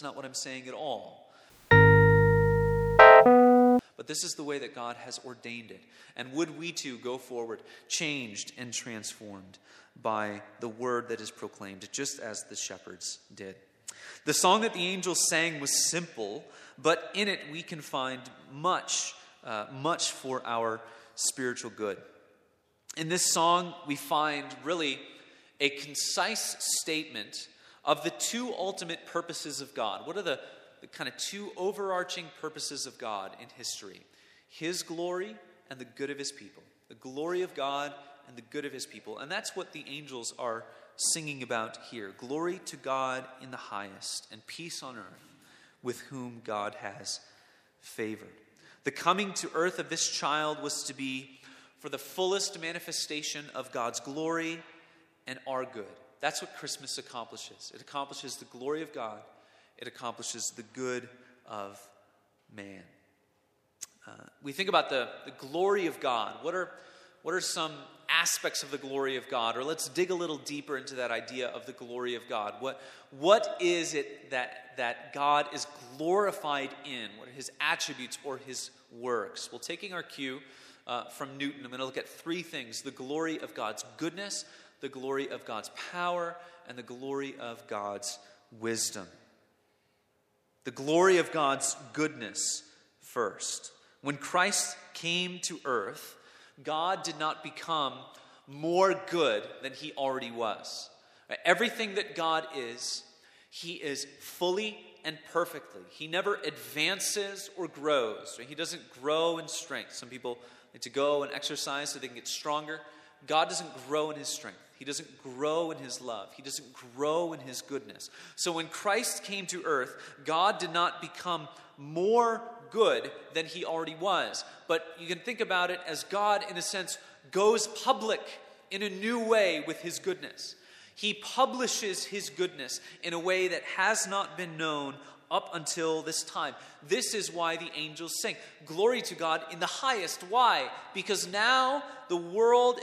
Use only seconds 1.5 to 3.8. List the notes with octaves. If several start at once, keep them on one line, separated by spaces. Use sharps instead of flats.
G#1 A#4 A#6
A4 C5 D#5 E5 G5 A#5
B3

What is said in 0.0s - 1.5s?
not what I'm saying at all.